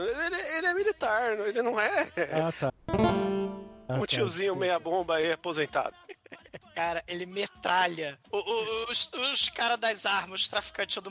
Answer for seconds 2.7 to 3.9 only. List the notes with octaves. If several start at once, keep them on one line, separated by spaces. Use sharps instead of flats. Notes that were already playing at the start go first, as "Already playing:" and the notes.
E4
G3
A3
F4
G3